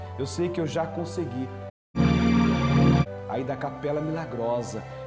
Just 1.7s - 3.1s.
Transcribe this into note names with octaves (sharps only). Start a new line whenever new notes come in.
D#2 C#3 F3 A#3 D6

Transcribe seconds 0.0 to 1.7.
Eu sei que eu já consegui.